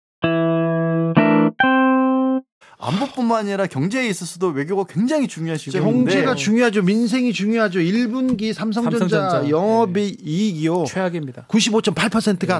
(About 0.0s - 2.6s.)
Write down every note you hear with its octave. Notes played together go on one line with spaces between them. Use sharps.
E3 E4
E3 A3 D4 A#4 E5
C4 G5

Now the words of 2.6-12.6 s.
안보뿐만 아니라 경제에 있어서도 외교가 굉장히 중요한 시점인데 경제가 중요하죠. 민생이 중요하죠. 1분기 삼성전자, 삼성전자. 영업이 이익이요. 최악입니다. 95.8%가